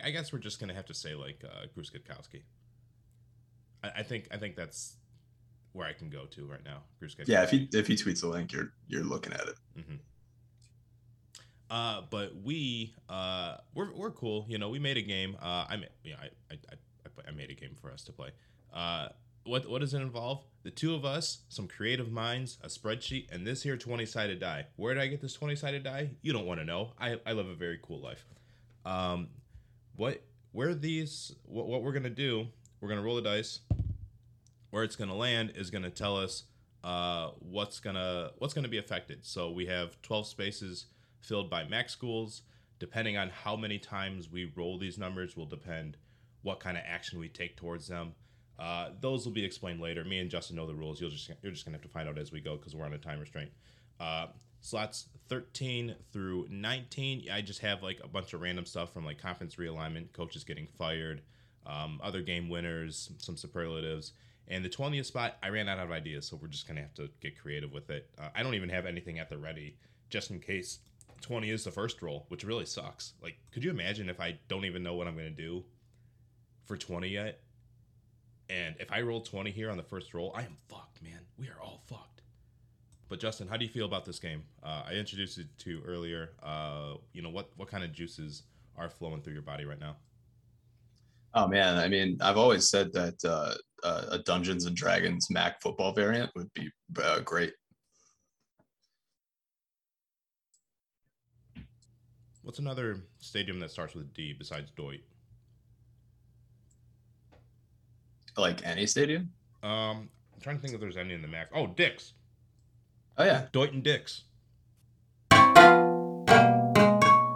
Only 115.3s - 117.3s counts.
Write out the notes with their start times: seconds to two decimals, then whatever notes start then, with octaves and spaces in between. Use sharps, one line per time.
115.31 C4 E4 C#5 D5
115.55 F3 B3 F4 B4 F5 A#5
116.28 B2 G3 A#3
116.75 G#3
117.02 C#5